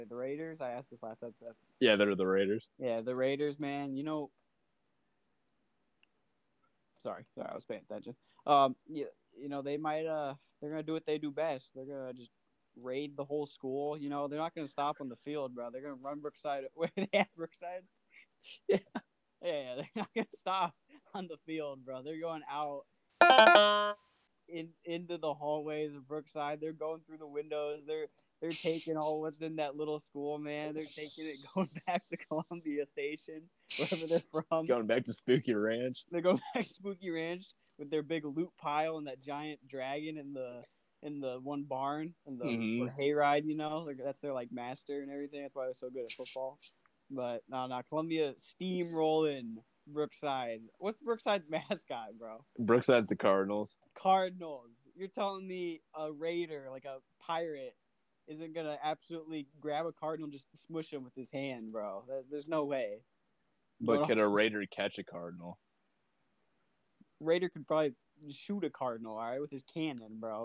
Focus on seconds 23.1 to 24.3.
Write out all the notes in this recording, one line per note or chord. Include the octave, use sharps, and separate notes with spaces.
F4
C4
A3
F4
G#3